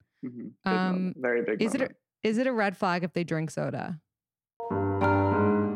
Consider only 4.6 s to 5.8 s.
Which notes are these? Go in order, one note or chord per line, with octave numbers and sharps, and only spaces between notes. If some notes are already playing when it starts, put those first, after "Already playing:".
Already playing: A#4 F5 A#5
G2
G2 D5 G5 A#5 F6
G#2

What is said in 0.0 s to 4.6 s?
Mhm. Big Um, moment. Very big Is it a, is it a red flag if they drink soda?